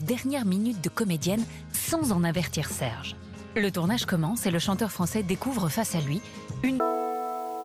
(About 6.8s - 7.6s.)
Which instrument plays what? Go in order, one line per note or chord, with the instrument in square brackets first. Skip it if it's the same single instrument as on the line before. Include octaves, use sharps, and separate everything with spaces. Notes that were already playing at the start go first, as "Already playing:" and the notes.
Already playing: [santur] B3 E4 A4